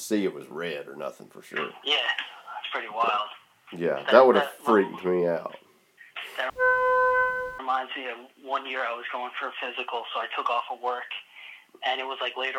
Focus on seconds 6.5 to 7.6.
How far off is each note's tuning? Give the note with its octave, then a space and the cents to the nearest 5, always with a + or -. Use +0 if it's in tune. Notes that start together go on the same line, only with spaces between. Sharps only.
B4 +45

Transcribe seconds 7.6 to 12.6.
reminds me of one year I was going for a physical, so I took off of work, and it was like later